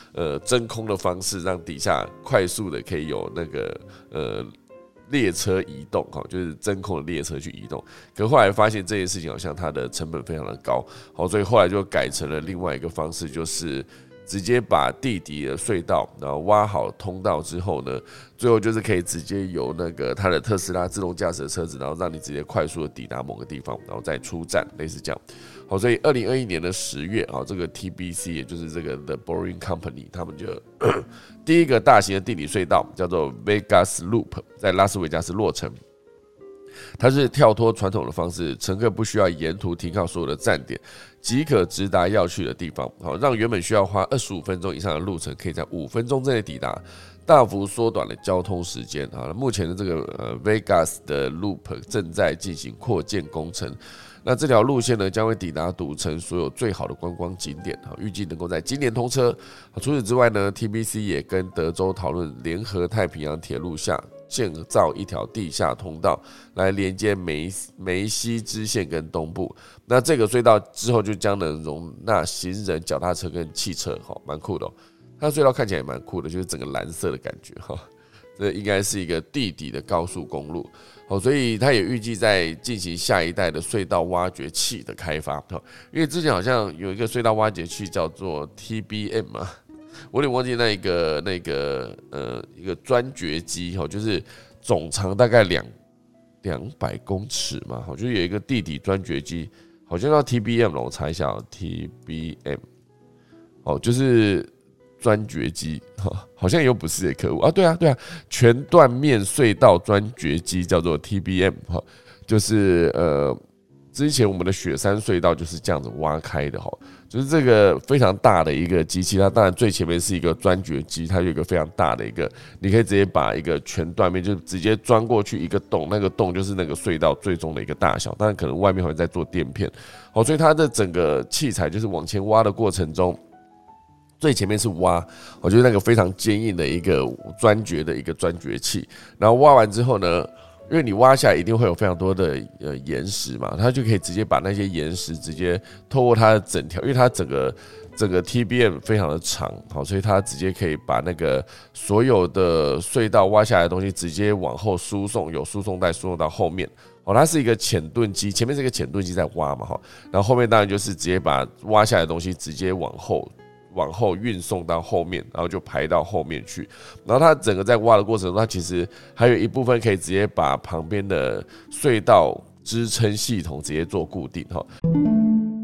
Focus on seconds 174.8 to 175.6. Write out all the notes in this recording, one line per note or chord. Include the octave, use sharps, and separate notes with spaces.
E3
D4
A3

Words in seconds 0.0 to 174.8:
呃真空的方式，让底下快速的可以有那个呃。列车移动，哈，就是真空的列车去移动。可后来发现这件事情好像它的成本非常的高，好，所以后来就改成了另外一个方式，就是直接把地底的隧道，然后挖好通道之后呢，最后就是可以直接由那个它的特斯拉自动驾驶的车子，然后让你直接快速的抵达某个地方，然后再出站，类似这样。好，所以二零二一年的十月，啊，这个 TBC 也就是这个 The Boring Company，他们就 第一个大型的地理隧道叫做 Vegas Loop，在拉斯维加斯落成。它是跳脱传统的方式，乘客不需要沿途停靠所有的站点，即可直达要去的地方。好，让原本需要花二十五分钟以上的路程，可以在五分钟之内抵达，大幅缩短了交通时间。啊，目前的这个呃 Vegas 的 Loop 正在进行扩建工程。那这条路线呢，将会抵达赌城所有最好的观光景点哈，预计能够在今年通车。除此之外呢，TBC 也跟德州讨论联合太平洋铁路下建造一条地下通道，来连接梅梅西支线跟东部。那这个隧道之后就将能容纳行人、脚踏车跟汽车，哈，蛮酷的。哦它隧道看起来也蛮酷的，就是整个蓝色的感觉，哈。这应该是一个地底的高速公路。哦，所以他也预计在进行下一代的隧道挖掘器的开发。哦，因为之前好像有一个隧道挖掘器叫做 TBM 嘛，我有点忘记那一个那个呃一个钻掘机。哦，就是总长大概两两百公尺嘛。好，就有一个地底钻掘机，好像叫 TBM 了。我查一下，TBM。哦，就是。钻掘机， 哈，好像又不是的客户啊，对啊，对啊，全断面隧道钻掘机叫做 TBM，哈，就是呃，之前我们的雪山隧道就是这样子挖开的，哈，就是这个非常大的一个机器，它当然最前面是一个钻掘机，它有一个非常大的一个，你可以直接把一个全断面就直接钻过去一个洞，那个洞就是那个隧道最终的一个大小，当然可能外面好像在做垫片，好，所以它的整个器材就是往前挖的过程中。最前面是挖，我觉得那个非常坚硬的一个钻掘的一个钻掘器，然后挖完之后呢，因为你挖下来一定会有非常多的呃岩石嘛，它就可以直接把那些岩石直接透过它的整条，因为它整个 整个 TBM 非常的长，好，所以它直接可以把那个 所有的隧道挖下来的东西直接往后输送，有输送带输送到后面，哦，它是一个浅盾机，前面是一个浅盾机在挖嘛，哈，然后后面当然就是直接把挖下来的东西直接往后。往后运送到后面，然后就排到后面去。然后它整个在挖的过程中，它其实还有一部分可以直接把旁边的隧道支撑系统直接做固定哈，